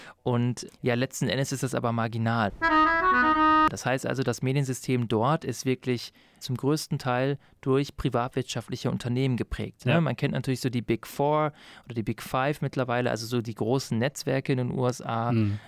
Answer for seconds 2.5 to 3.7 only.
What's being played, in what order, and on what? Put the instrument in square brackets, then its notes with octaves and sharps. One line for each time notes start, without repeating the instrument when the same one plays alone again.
[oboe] E4
D#4
E4
F#4
B3
D#4
D#4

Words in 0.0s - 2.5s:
Und ja, letzten Endes ist das aber marginal.